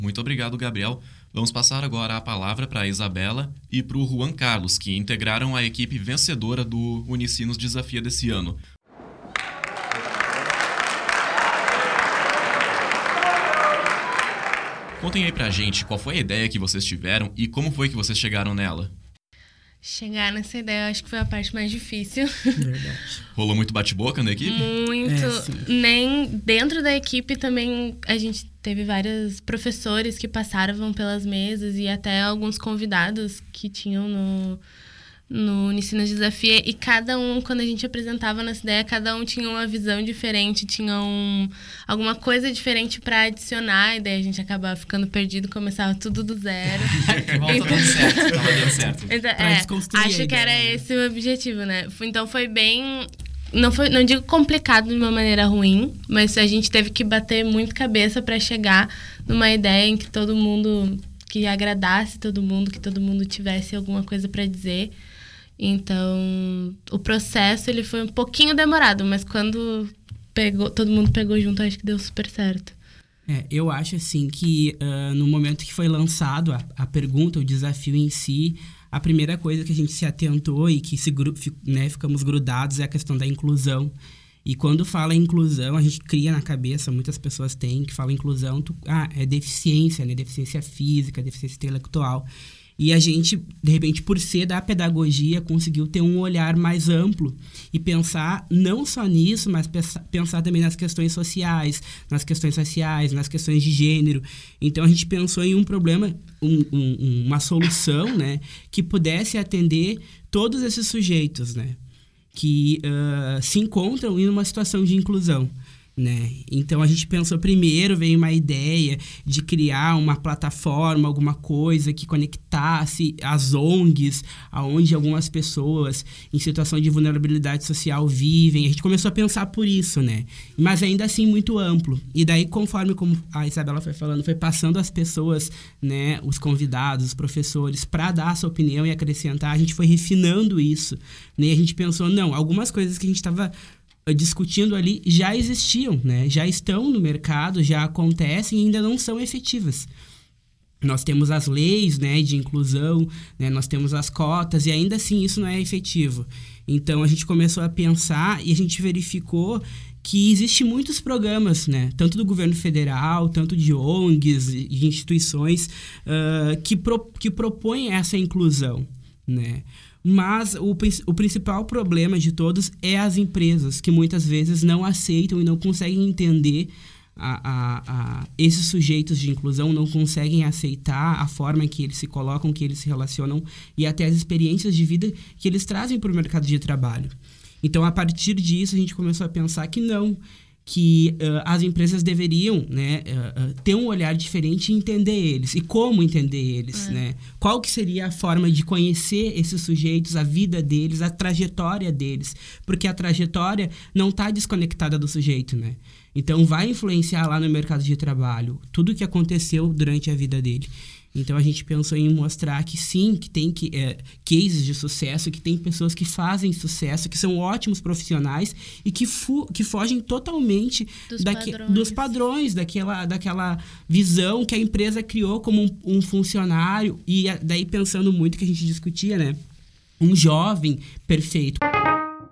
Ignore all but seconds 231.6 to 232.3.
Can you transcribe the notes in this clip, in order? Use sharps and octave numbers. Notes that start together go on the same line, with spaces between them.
D4
G#4
D#4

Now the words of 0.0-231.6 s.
Muito obrigado, Gabriel. Vamos passar agora a palavra para a Isabela e para o Juan Carlos, que integraram a equipe vencedora do Unicinos Desafia desse ano. Contem aí pra gente qual foi a ideia que vocês tiveram e como foi que vocês chegaram nela. Chegar nessa ideia, acho que foi a parte mais difícil. Verdade. Rolou muito bate-boca na equipe? Muito. É, Nem dentro da equipe também a gente teve vários professores que passaram pelas mesas e até alguns convidados que tinham no no Ensino Desafia e cada um, quando a gente apresentava nossa ideia, cada um tinha uma visão diferente, tinha um, alguma coisa diferente para adicionar, e daí a gente acabava ficando perdido, começava tudo do zero. bom, então, dando certo, tava dando certo. Então, é, acho que era esse o objetivo, né? Então foi bem não foi, não digo complicado de uma maneira ruim, mas a gente teve que bater muito cabeça para chegar numa ideia em que todo mundo que agradasse todo mundo, que todo mundo tivesse alguma coisa para dizer. Então, o processo ele foi um pouquinho demorado, mas quando pegou, todo mundo pegou junto, acho que deu super certo. É, eu acho assim que uh, no momento que foi lançado a, a pergunta, o desafio em si, a primeira coisa que a gente se atentou e que se, né, ficamos grudados é a questão da inclusão. E quando fala inclusão, a gente cria na cabeça, muitas pessoas têm que fala inclusão, tu, ah, é deficiência, né? Deficiência física, deficiência intelectual. E a gente, de repente, por ser da pedagogia, conseguiu ter um olhar mais amplo e pensar não só nisso, mas pensar também nas questões sociais, nas questões raciais, nas questões de gênero. Então a gente pensou em um problema, um, um, uma solução, né, que pudesse atender todos esses sujeitos, né, que uh, se encontram em uma situação de inclusão. Né? Então a gente pensou primeiro, veio uma ideia de criar uma plataforma, alguma coisa que conectasse as ONGs, aonde algumas pessoas em situação de vulnerabilidade social vivem. A gente começou a pensar por isso, né? Mas ainda assim muito amplo. E daí, conforme como a Isabela foi falando, foi passando as pessoas, né, os convidados, os professores, para dar a sua opinião e acrescentar, a gente foi refinando isso. Né? E a gente pensou, não, algumas coisas que a gente estava discutindo ali já existiam, né? já estão no mercado, já acontecem e ainda não são efetivas. Nós temos as leis né, de inclusão, né, nós temos as cotas, e ainda assim isso não é efetivo. Então a gente começou a pensar e a gente verificou que existe muitos programas, né, tanto do governo federal, tanto de ONGs e instituições, uh, que, pro, que propõem essa inclusão. Né? Mas o, o principal problema de todos é as empresas, que muitas vezes não aceitam e não conseguem entender a, a, a, esses sujeitos de inclusão não conseguem aceitar a forma que eles se colocam, que eles se relacionam e até as experiências de vida que eles trazem para o mercado de trabalho. Então, a partir disso, a gente começou a pensar que não, que uh, as empresas deveriam né, uh, uh, ter um olhar diferente e entender eles. E como entender eles, é. né? Qual que seria a forma de conhecer esses sujeitos, a vida deles, a trajetória deles. Porque a trajetória não está desconectada do sujeito, né? Então, vai influenciar lá no mercado de trabalho tudo o que aconteceu durante a vida dele. Então a gente pensou em mostrar que sim, que tem que, é, cases de sucesso, que tem pessoas que fazem sucesso, que são ótimos profissionais e que, fu que fogem totalmente dos, padrões. dos padrões, daquela, daquela visão que a empresa criou como um, um funcionário. E daí pensando muito que a gente discutia, né? Um jovem perfeito.